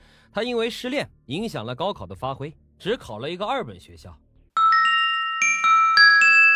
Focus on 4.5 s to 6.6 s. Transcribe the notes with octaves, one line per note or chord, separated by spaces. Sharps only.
E6
A#6
F7
D7
E6
G#6
E7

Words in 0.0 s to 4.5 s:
他因为失恋影响了高考的发挥，只考了一个二本学校。